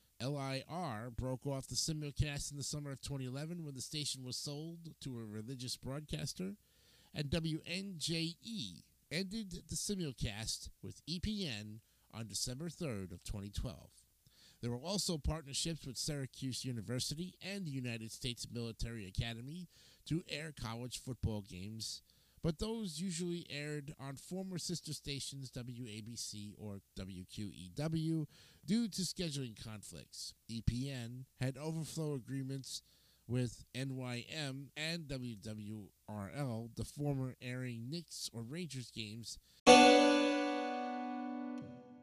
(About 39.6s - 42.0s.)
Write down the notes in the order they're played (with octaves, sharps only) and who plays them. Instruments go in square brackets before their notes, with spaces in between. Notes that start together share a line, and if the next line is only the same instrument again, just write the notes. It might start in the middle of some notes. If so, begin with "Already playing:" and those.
[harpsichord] B3 D4 C#5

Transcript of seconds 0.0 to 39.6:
LIR broke off the simulcast in the summer of 2011 when the station was sold to a religious broadcaster. And WNJE ended the simulcast with EPN on December 3rd of 2012. There were also partnerships with Syracuse University and the United States Military Academy to air college football games, but those usually aired on former sister stations WABC or WQEW due to scheduling conflicts. EPN had overflow agreements with NYM and WWRL, the former airing Knicks or Rangers games